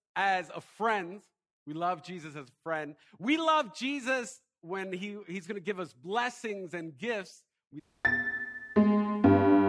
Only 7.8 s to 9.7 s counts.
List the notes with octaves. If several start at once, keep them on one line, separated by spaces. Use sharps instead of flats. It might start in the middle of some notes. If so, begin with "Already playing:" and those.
A6
G#3
G2